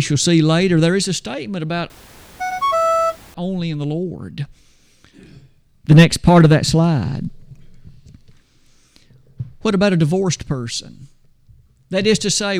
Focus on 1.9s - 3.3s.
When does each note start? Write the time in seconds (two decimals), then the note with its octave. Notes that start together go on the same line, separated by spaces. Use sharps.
2.40 F#5
2.51 F#5
2.62 C#6
2.72 E5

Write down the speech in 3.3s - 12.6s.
only in the Lord. The next part of that slide. What about a divorced person? That is to say,